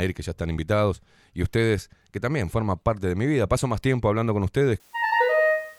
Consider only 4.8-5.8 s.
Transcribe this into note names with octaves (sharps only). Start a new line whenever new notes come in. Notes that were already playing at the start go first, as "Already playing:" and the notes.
A#5
A5
A#5
B4
D#5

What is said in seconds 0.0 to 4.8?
a ir, que ya están invitados, y ustedes, que también forman parte de mi vida. Paso más tiempo hablando con ustedes